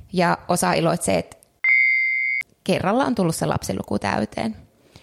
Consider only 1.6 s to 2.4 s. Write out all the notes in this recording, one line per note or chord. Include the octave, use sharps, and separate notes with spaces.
C7 C#7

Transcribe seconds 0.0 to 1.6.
Ja osa iloitsee, että